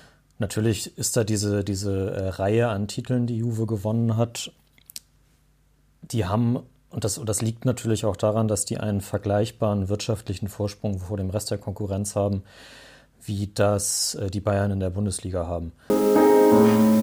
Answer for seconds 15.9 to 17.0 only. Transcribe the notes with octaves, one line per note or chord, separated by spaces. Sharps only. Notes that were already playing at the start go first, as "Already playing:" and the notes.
Already playing: G#3 C4 D#4 G#4
C4 D#4 G#4
A2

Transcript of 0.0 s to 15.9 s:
natürlich ist da diese, diese äh, Reihe an Titeln, die Juve gewonnen hat. Die haben, und das, das liegt natürlich auch daran, dass die einen vergleichbaren wirtschaftlichen Vorsprung vor dem Rest der Konkurrenz haben, wie das äh, die Bayern in der Bundesliga haben.